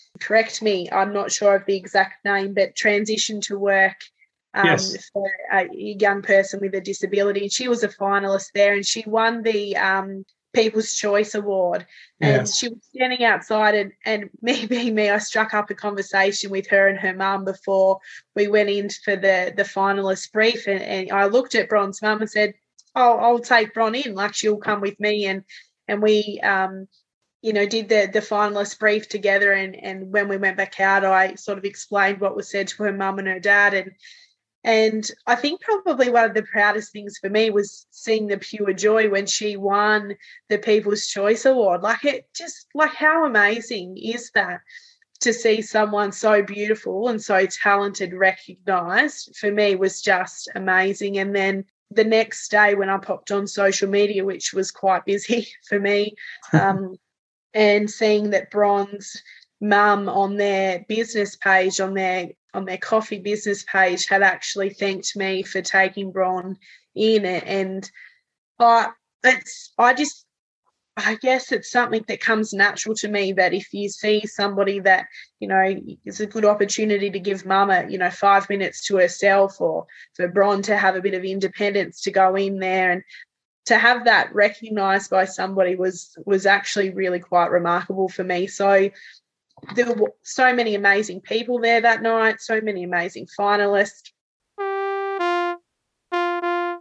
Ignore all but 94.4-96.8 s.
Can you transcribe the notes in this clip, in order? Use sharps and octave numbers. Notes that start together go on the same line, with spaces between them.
G4
F4
F4
F4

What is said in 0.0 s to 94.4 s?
correct me, I'm not sure of the exact name, but transition to work um, yes. for a young person with a disability. She was a finalist there, and she won the um, People's Choice Award. And she was standing outside, and, and me being me, I struck up a conversation with her and her mum before we went in for the, the finalist brief. And, and I looked at Bron's mum and said, Oh, I'll take Bron in, like she'll come with me. And and we um, you know, did the the finalist brief together and and when we went back out, I sort of explained what was said to her mum and her dad and and I think probably one of the proudest things for me was seeing the pure joy when she won the People's Choice Award. Like it just like how amazing is that to see someone so beautiful and so talented recognized for me was just amazing. And then the next day when I popped on social media, which was quite busy for me, um, and seeing that Bron's mum on their business page on their on their coffee business page had actually thanked me for taking Bron in. And I, it's, I just, I guess it's something that comes natural to me that if you see somebody that, you know, it's a good opportunity to give mama, you know, five minutes to herself or for Bron to have a bit of independence to go in there and to have that recognized by somebody was was actually really quite remarkable for me. So there were so many amazing people there that night, so many amazing finalists.